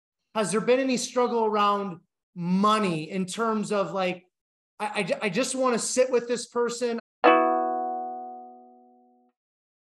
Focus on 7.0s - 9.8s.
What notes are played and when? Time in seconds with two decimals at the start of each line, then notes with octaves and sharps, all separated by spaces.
7.24 B3 E4 F#4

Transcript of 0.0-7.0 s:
has there been any struggle around money in terms of like I, I, just want to sit with this person.